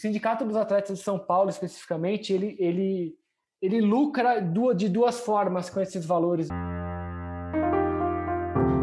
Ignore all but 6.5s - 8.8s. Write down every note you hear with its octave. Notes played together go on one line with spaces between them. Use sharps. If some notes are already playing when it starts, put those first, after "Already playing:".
Already playing: F2
D#4
F4
G4
F4
F4
D2 C3 F3 G4